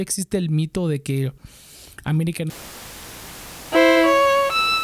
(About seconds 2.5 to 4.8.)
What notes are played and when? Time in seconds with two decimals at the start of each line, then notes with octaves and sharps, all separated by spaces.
3.73 E4 C5
4.06 C#5
4.52 E6